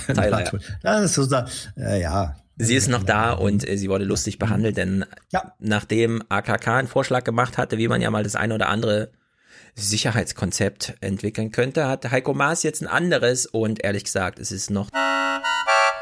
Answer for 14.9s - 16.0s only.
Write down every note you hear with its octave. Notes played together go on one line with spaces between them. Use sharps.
C#4 E5 A#5 F#6
A#5 B5 F6 F#6
C#5 E5 G5 A5 D6 F6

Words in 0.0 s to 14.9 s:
Tyler, ja. Das ist so, äh, ja. Sie ist noch da und äh, sie wurde lustig behandelt, denn nachdem AKK einen Vorschlag gemacht hatte, wie man ja mal das eine oder andere Sicherheitskonzept entwickeln könnte, hat Heiko Maas jetzt ein anderes und ehrlich gesagt, es ist noch